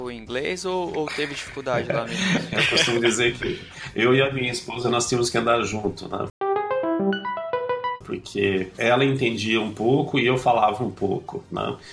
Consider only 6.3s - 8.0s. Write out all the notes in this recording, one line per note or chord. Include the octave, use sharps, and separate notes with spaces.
G4
G#4
C5
E4
G3
F#6
B5
E5
B4
B4
B5